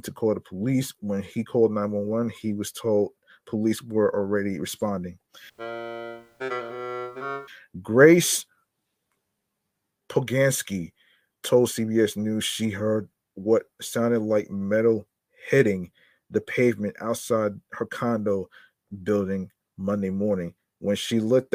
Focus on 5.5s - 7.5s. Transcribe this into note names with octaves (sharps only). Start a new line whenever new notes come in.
A#2
C3
B2
A#2
B2
C3
C#3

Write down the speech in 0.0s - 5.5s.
to call the police. When he called 911, he was told police were already responding.